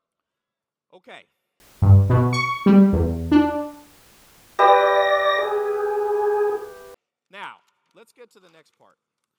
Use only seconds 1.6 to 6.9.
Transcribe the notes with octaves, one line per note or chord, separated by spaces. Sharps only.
G2
B2
C#6
G3
E2
D4
G4 B4 D5 E5 A#6
G#4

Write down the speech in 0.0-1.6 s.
Okay,